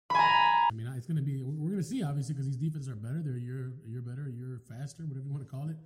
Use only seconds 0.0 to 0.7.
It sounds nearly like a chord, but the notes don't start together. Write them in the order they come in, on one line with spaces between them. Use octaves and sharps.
B5 G#5 A#5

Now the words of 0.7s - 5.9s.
I mean, it's going to be we're going to see obviously because these defenses are better. They're a year a year better, a year faster, whatever you want to call it.